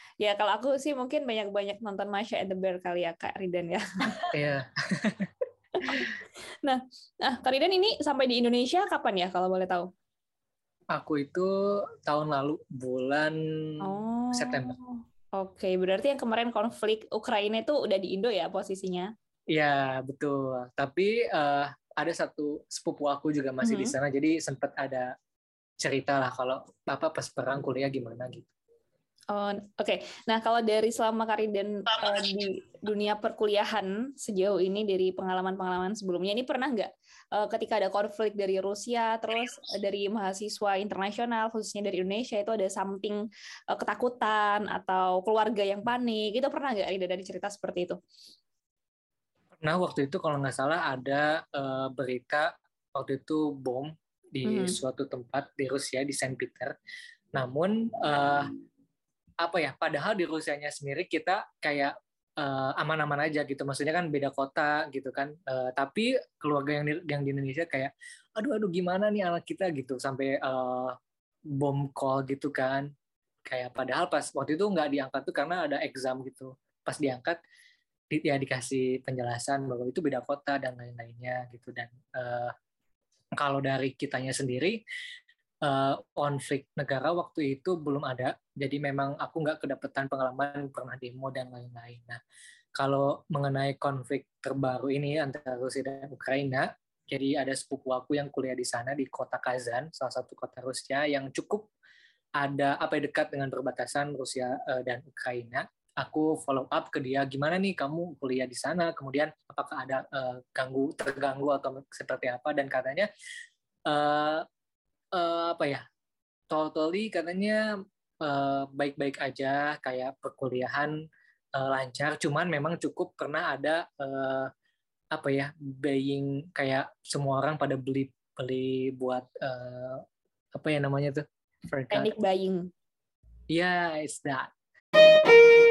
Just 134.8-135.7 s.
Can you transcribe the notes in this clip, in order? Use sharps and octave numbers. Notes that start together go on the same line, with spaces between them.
D#5
A#4